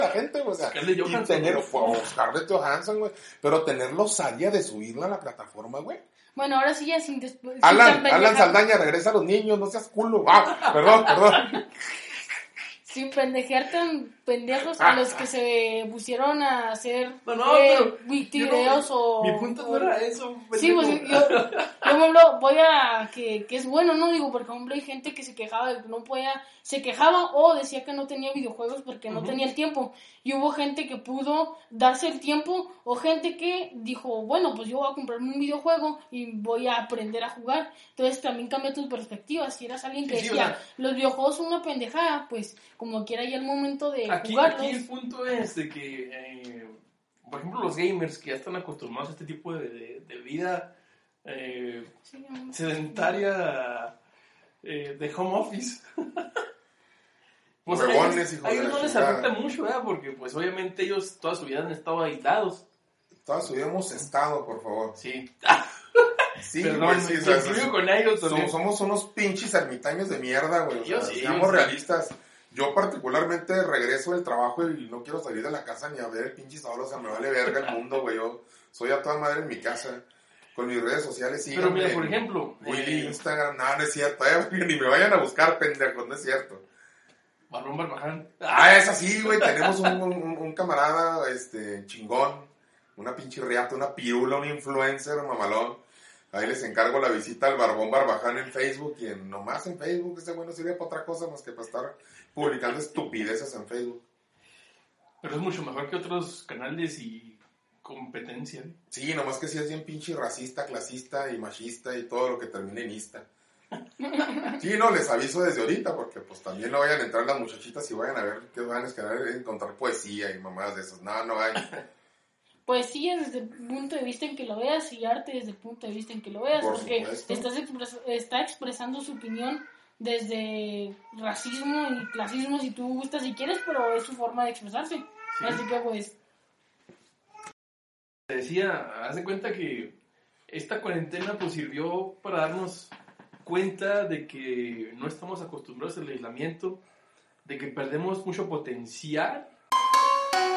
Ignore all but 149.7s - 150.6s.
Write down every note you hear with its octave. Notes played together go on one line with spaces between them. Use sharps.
C6
C#5
F#4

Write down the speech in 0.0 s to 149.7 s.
la gente, güey, o sea, y Johansson, tener, o Scarlett Johansson, güey, pero tener la osadía de subirla a la plataforma, güey. Bueno, ahora sí ya sin después. sin Alan, tan Alan Saldaña, regresa a los niños, no seas culo. Ah, perdón, perdón. sin pendejear tan pendejos a los que se pusieron a hacer No, no, eh, no- o... Mi punto no era eso. Sí, pues yo, yo, por ejemplo, voy a que, que es bueno, ¿no? Digo, por ejemplo, hay gente que se quejaba de que no podía, se quejaba o decía que no tenía videojuegos porque no tenía el tiempo. Y hubo gente que pudo darse el tiempo o gente que dijo, bueno, pues yo voy a comprarme un videojuego y voy a aprender a jugar. Entonces también cambia tu perspectiva. Si eras alguien que Sí, decía, los videojuegos son una pendejada, pues como quiera ya el momento de Aquí, jugarlos. aquí el punto es de que, eh, por ejemplo, los gamers que ya están acostumbrados a este tipo de, de- de vida eh, Sí, sedentaria eh, de home office. pues Huevones, ellos, a ellos no les afecta mucho, ¿verdad? Porque pues obviamente ellos toda su vida han estado aislados. Toda su vida hemos estado, por favor. Sí. Sí, Perdón, güey, sí, o sea, con ellos somos, somos unos pinches ermitaños de mierda, güey. O Yo sea, sí, seamos sí. realistas. Yo particularmente regreso del trabajo y no quiero salir de la casa ni a ver el pinche sol, o sea, me vale verga el mundo, güey. Yo soy a toda madre en mi casa. Con mis redes sociales, sí. Pero mira, por ejemplo, Willy, eh, Instagram, no, no es cierto, eh, ni me vayan a buscar, pendejos, no es cierto. Balón Barbaján. Ah, es así, güey. Tenemos un, un- un camarada este, chingón, una pinche riata, una pirula, un influencer mamalón. Ahí les encargo la visita al Barbón Barbaján en Facebook y en, nomás en Facebook. Ese güey no sirve para otra cosa más que para estar publicando estupideces en Facebook. Pero es mucho mejor que otros canales y competencia. Sí, nomás que sí es bien pinche racista, clasista y machista y todo lo que termine en ista. Sí, no, les aviso desde ahorita porque pues también no vayan a entrar las muchachitas y vayan a ver que van a encontrar poesía y mamadas de esas. No, no hay. Poesía desde el punto de vista en que lo veas y arte desde el punto de vista en que lo veas, Por porque supuesto. estás expres- está expresando su opinión desde racismo y clasismo si tú gustas si quieres, pero es su forma de expresarse. Así que pues Te decía, haz de cuenta que esta cuarentena pues sirvió para darnos cuenta de que no estamos acostumbrados al aislamiento, de que perdemos mucho potencial